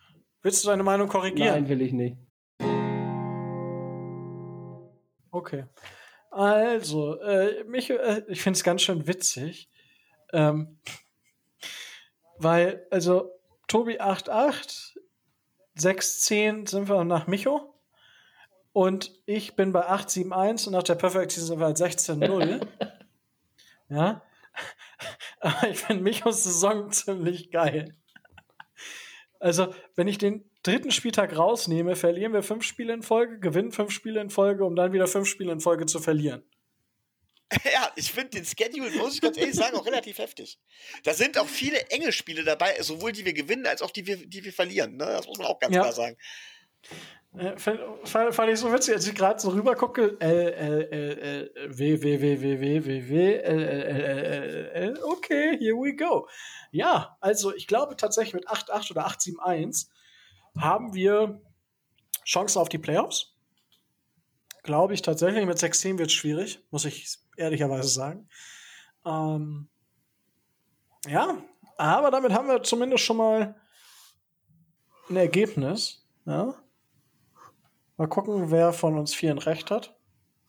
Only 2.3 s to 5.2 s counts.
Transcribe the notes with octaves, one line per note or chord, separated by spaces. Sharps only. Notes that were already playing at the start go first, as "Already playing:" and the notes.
C3 F3 G#3 C4